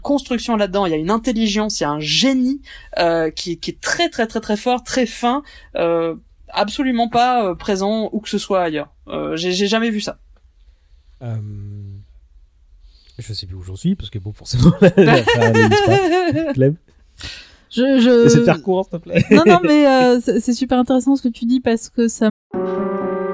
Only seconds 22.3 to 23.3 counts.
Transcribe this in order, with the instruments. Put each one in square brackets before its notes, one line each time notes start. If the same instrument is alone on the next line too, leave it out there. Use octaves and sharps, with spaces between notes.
[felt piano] F#3 [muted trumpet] G4
[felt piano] G3
F#3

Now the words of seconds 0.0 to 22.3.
construction là-dedans, il y a une intelligence, il y a un génie euh, qui, qui, est très très très très fort, très fin, euh, absolument pas euh, présent où que ce soit ailleurs. Euh, j'ai jamais vu ça. Je sais plus où j'en suis, parce que bon, forcément, la, la, la. Je, je... Essaie de faire court, s'il te plaît. non, non, mais euh, c'est c'est super intéressant ce que tu dis parce que ça